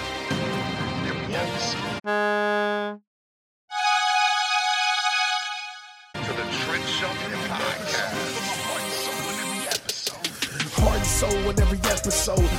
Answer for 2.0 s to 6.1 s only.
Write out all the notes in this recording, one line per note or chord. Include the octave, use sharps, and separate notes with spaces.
G#3
F#5 G#5 D#6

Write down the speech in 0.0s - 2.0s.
In every episode.